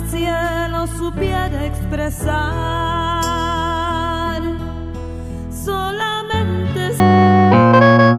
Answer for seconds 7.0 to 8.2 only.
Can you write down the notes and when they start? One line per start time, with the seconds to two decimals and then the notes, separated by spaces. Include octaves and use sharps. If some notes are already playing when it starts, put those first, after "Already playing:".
Already playing: G2 F#4
7.53 A#2 C5
7.73 C5
7.81 C#5
7.99 C#5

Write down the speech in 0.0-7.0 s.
cielo supiera expresar, solamente